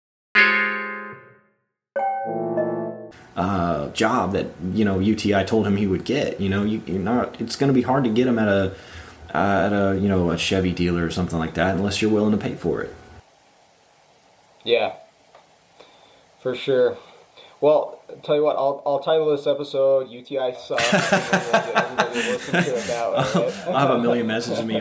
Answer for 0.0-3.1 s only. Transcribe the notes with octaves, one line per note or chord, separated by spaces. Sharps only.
G#3 F4 G4 A4 C5 C#5
C#5 G5
A#2 E3 A3
D#5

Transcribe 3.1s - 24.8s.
uh, job that you know UTI told him he would get. You know, you, you're not. It's going to be hard to get him at a uh, at a you know a Chevy dealer or something like that unless you're willing to pay for it. Yeah, for sure. Well, tell you what, I'll, I'll title this episode "UTI Sucks." and then we'll to listen to it that right? I have a million messages to me.